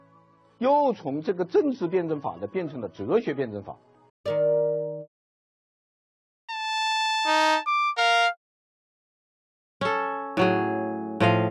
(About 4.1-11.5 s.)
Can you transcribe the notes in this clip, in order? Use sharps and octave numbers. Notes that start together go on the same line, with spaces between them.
D#3 A#4 D5
A5
D#4
D6
A#4 F5
C#4 A4
A2 F#3 G#4
A2 F3 D#5 F5